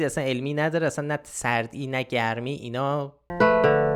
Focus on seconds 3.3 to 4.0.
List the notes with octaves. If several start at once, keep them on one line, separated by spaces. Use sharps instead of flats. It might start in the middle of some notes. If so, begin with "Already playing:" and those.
Already playing: F3
A3 B4
D3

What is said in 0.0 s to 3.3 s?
اصلا علمی نداره اصلا نه سردی نه گرمی اینا